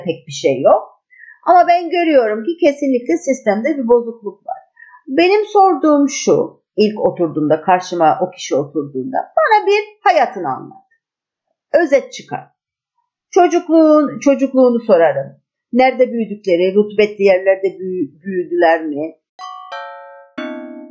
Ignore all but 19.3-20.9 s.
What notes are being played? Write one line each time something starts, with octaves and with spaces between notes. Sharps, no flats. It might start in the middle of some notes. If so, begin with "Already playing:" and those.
F#5 C#6 D6
C#5 F5 A5 E6 G6
B3 C4 D4 E4 D#5 C#7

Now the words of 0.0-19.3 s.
pek bir şey yok. Ama ben görüyorum ki kesinlikle sistemde bir bozukluk var. Benim sorduğum şu, ilk oturduğumda karşıma o kişi oturduğunda bana bir hayatını anlat. Özet çıkar. Çocukluğun, çocukluğunu sorarım. Nerede büyüdükleri, rutubetli yerlerde büyüdüler mi?